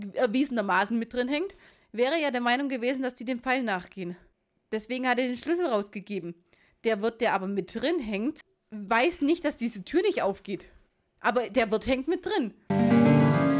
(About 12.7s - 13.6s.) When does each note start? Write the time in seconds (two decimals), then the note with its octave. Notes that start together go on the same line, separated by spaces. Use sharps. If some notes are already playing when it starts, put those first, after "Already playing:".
Already playing: G2 D3
12.79 A#3
12.90 A#2 C#4
13.05 D3
13.20 E3
13.33 F3